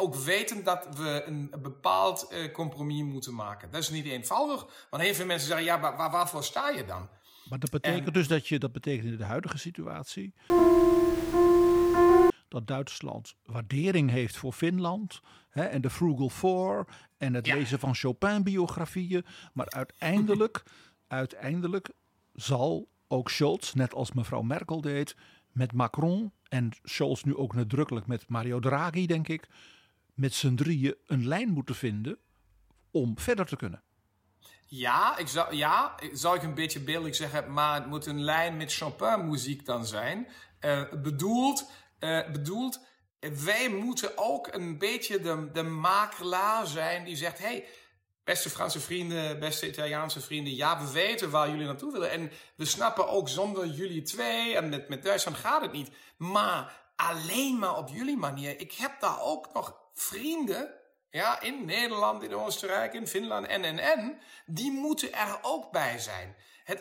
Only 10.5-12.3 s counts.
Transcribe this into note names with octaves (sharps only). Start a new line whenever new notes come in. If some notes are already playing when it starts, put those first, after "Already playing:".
Already playing: F4
E4
F4
F4
F#4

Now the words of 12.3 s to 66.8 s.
dat Duitsland waardering heeft voor Finland. Hè, en de Frugal Four. En het lezen van Chopin-biografieën. Maar uiteindelijk, uiteindelijk zal ook Scholz, net als mevrouw Merkel deed, met Macron. En Scholz nu ook nadrukkelijk met Mario Draghi, denk ik met z'n drieën een lijn moeten vinden om verder te kunnen. Ja, ik zou, ja, zou ik een beetje beeldelijk zeggen, maar het moet een lijn met Chopin-muziek dan zijn. Uh, bedoeld, uh, bedoeld, wij moeten ook een beetje de, de makelaar zijn die zegt: hey, beste Franse vrienden, beste Italiaanse vrienden, ja, we weten waar jullie naartoe willen. En we snappen ook zonder jullie twee, en met, met Duitsland gaat het niet. Maar alleen maar op jullie manier. Ik heb daar ook nog vrienden, ja, in Nederland, in Oostenrijk, in Finland en en en, die moeten er ook bij zijn. Het